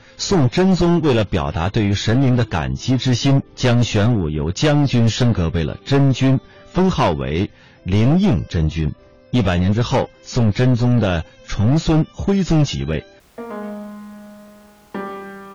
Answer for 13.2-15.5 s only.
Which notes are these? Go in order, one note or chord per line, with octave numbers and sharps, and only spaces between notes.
A#3
G#3
G3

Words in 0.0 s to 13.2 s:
宋真宗为了表达对于神灵的感激之心，将玄武由将军升格为了真君，封号为灵应真君。一百年之后，宋真宗的重孙徽宗即位。